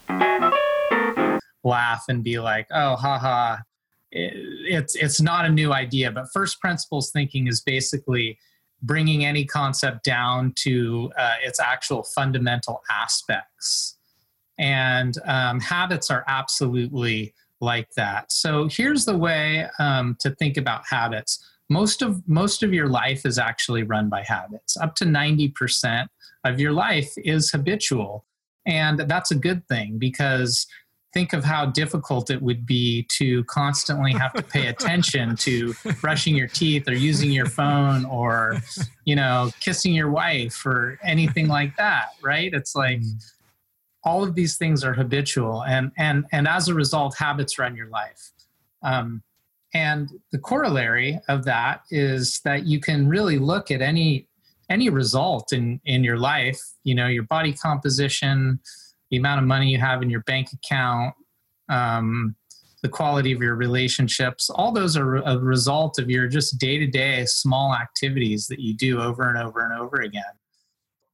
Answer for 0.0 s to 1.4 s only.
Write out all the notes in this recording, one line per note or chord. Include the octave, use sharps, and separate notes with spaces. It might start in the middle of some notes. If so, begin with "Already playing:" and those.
F#2
F#4 D#5 E5 G#5
B2 F3 E5
C#5 D5
A3 B3 A4 A#4
C3 D#3 F3 G#3 A3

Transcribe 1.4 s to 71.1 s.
laugh and be like, oh, haha. it's it's not a new idea, but first principles thinking is basically bringing any concept down to uh, its actual fundamental aspects. And um, habits are absolutely like that. So here's the way um, to think about habits. Most of most of your life is actually run by habits. Up to ninety percent of your life is habitual, and that's a good thing because think of how difficult it would be to constantly have to pay attention to brushing your teeth or using your phone or you know kissing your wife or anything like that right it's like mm. all of these things are habitual and and and as a result habits run your life um, and the corollary of that is that you can really look at any any result in in your life you know your body composition the amount of money you have in your bank account, um, the quality of your relationships, all those are a result of your just day to day small activities that you do over and over and over again.